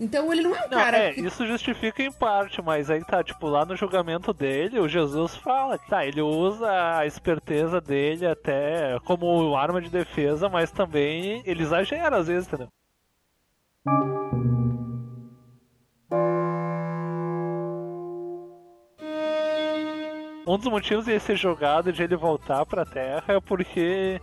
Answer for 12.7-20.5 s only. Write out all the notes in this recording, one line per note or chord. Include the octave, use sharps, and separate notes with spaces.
C#3 C#4 D4 D#5 G#5 D6
G4
D2 B2 A#3
E3 F4 D5
D#4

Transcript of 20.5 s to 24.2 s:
Um dos motivos de ele ser jogado de ele voltar pra terra é porque.